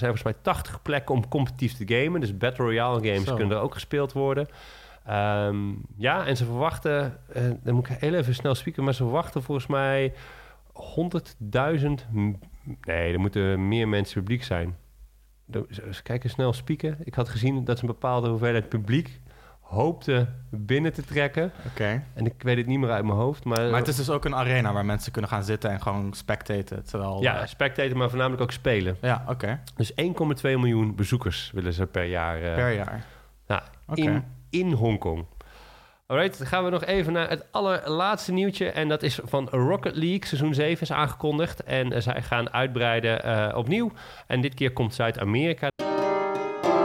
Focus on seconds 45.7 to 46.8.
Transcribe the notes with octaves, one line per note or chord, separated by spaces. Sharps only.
G3 D#4
G3 G#4
G#4
F3 G3 E4